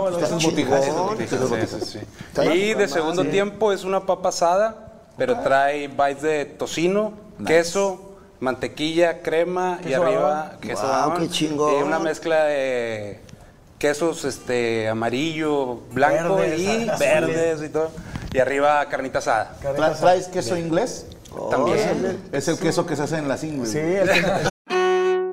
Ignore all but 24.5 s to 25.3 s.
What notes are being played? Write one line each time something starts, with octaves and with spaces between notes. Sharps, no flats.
F#3 F#4